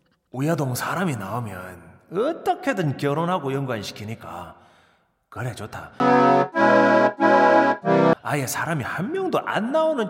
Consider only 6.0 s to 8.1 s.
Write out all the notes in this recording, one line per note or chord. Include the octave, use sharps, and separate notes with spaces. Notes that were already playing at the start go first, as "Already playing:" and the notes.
Already playing: C#3 F#3 B3
B2 G#3 C#4 E4
B2 G#3 C#4 E4
C3 E3 G3 A#3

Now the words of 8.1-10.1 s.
아예 사람이 한 명도 안 나오는